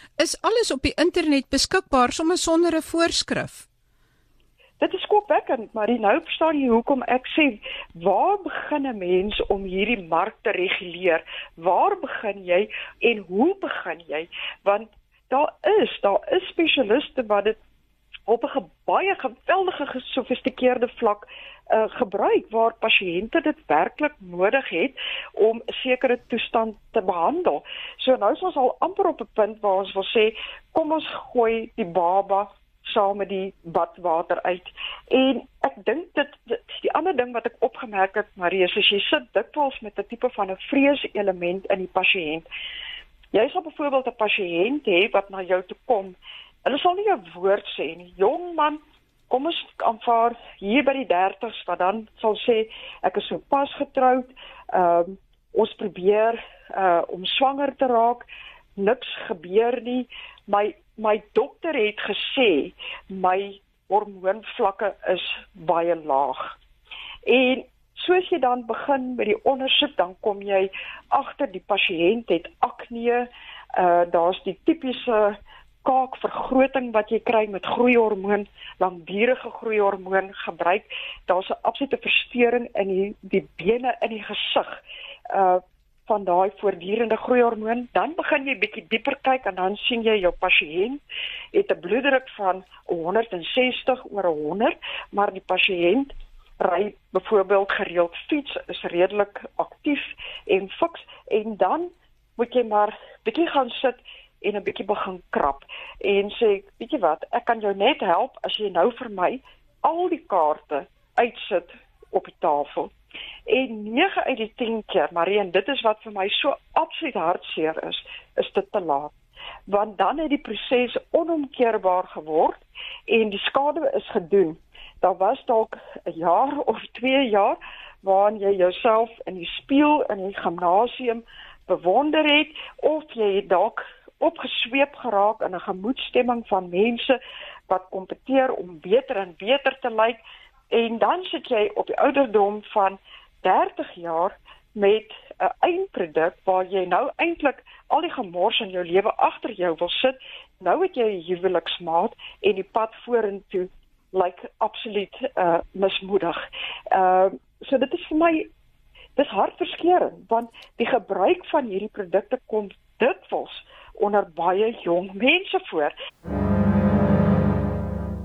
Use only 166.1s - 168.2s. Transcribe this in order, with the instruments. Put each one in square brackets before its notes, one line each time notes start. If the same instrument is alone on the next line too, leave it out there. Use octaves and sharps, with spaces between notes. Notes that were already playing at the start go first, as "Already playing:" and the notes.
[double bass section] D2 G2 F3 G3 G#3